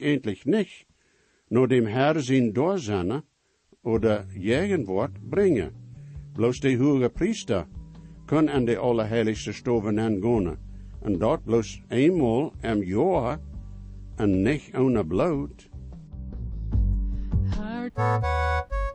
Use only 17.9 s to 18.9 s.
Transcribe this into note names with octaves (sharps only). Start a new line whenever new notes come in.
A2 B3 A4 C#5
D#2 B4 C#5 F#5
G1 C#5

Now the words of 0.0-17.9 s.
endlich nicht, nur dem Herr zijn doorzenden oder Jägenwort brengen. Bloos de hoge priester kon aan de allerheiligste stoven gaan en dat bloos eenmaal im jaar en nicht ohne bloed. Har